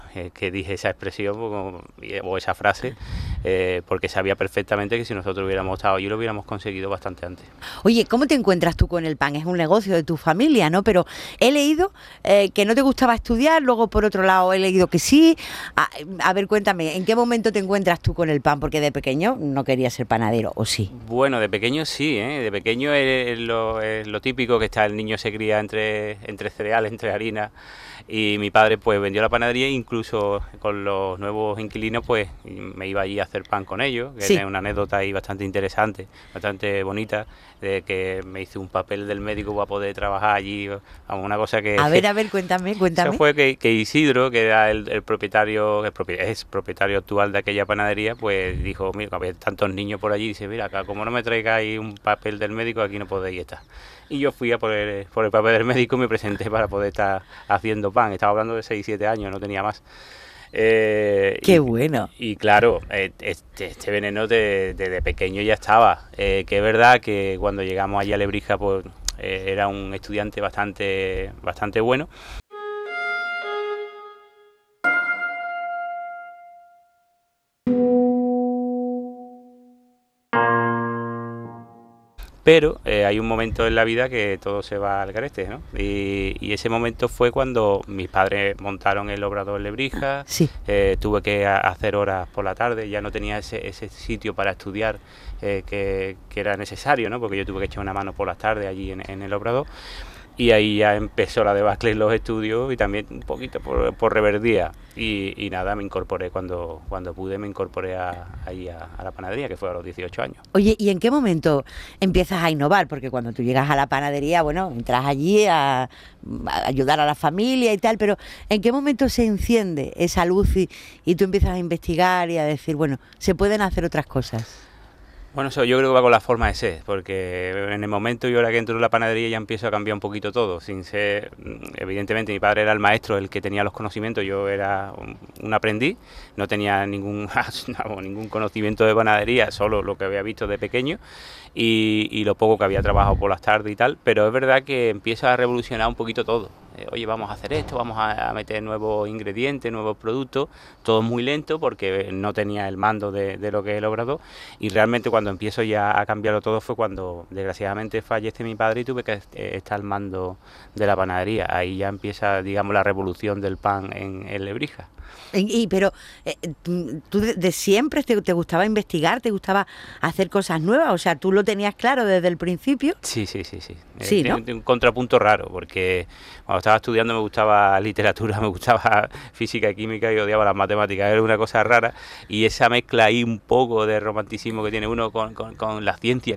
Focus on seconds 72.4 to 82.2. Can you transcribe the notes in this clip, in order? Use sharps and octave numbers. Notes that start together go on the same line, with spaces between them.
G#4
F5
G#4
F5
B3
A#2 A#3